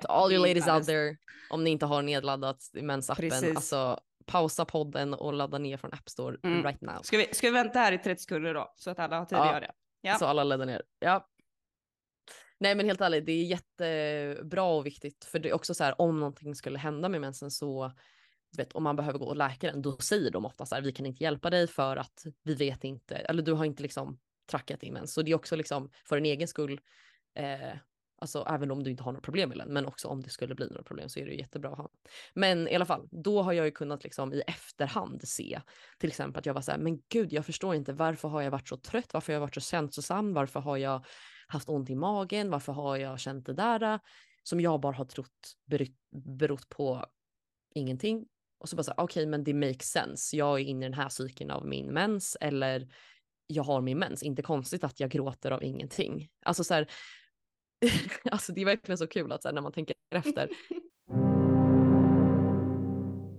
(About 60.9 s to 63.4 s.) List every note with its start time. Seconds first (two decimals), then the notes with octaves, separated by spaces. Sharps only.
61.12 G2 C3 D#3 F#3 G3 C4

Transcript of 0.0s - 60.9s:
All you ladies out there, om ni inte har nedladdat mensappen, alltså pausa podden och ladda ner från App Store mm. right now. Ska vi, ska vi vänta här i 30 sekunder då så att alla har tid ja. att göra det? Ja, så alla laddar ner. Ja. Nej men helt ärligt, det är jättebra och viktigt för det är också så här om någonting skulle hända med mensen så vet, om man behöver gå och läkaren då säger de ofta så här vi kan inte hjälpa dig för att vi vet inte eller du har inte liksom trackat din mens så det är också liksom för en egen skull eh, Alltså även om du inte har några problem med den, men också om det skulle bli några problem så är det ju jättebra att ha. Men i alla fall, då har jag ju kunnat liksom i efterhand se till exempel att jag var så här, men gud, jag förstår inte varför har jag varit så trött, varför har jag varit så känslosam, varför har jag haft ont i magen, varför har jag känt det där eh, som jag bara har trott berott på ingenting. Och så bara så okej, okay, men det makes sense. Jag är inne i den här cykeln av min mens eller jag har min mens. Inte konstigt att jag gråter av ingenting. Alltså så här, alltså det är verkligen så kul att så här, när man tänker efter.